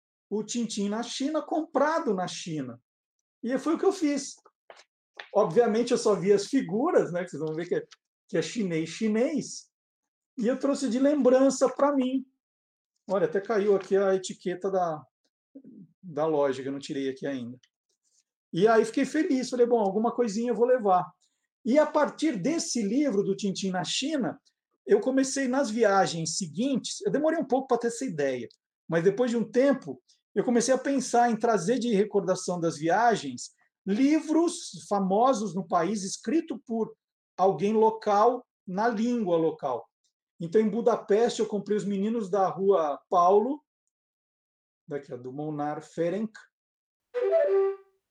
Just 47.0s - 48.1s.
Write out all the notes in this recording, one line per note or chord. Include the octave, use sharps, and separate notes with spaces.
B4
G4
E5
D5
G4